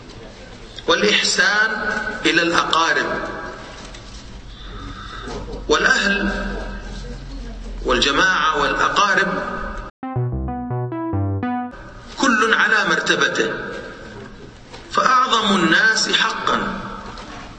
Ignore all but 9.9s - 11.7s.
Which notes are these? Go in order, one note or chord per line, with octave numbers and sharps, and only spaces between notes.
C4
B2
C2
B3
B2
E4
G2
B3